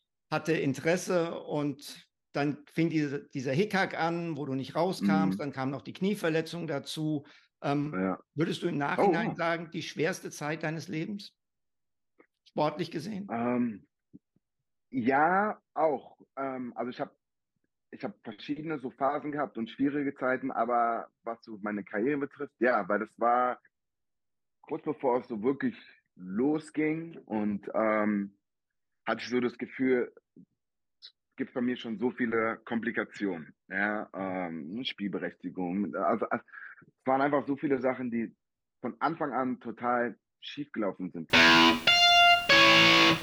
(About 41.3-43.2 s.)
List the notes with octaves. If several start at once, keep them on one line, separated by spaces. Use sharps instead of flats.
E2
F5
E3 C#5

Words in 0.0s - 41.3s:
hatte Interesse und dann fing diese, dieser Hickhack an, wo du nicht rauskamst, mhm. dann kam noch die Knieverletzung dazu. Ähm, ja. Würdest du im Nachhinein oh. sagen, die schwerste Zeit deines Lebens? Sportlich gesehen? Ähm, ja, auch. Ähm, also ich habe ich habe verschiedene so Phasen gehabt und schwierige Zeiten, aber was so meine Karriere betrifft, ja, weil das war kurz bevor es so wirklich losging und ähm, hatte ich so das Gefühl, es gibt bei mir schon so viele Komplikationen, ja, ähm, Spielberechtigung, also es waren einfach so viele Sachen, die von Anfang an total schiefgelaufen sind.